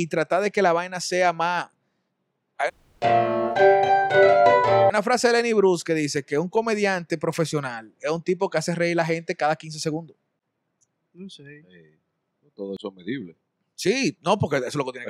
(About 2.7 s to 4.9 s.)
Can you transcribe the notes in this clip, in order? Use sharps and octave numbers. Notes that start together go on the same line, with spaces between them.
A#2 F3 A3
D3 G3 G5
G5
D3 G3 F#5
E5
F5
B4
A#2 G3 A4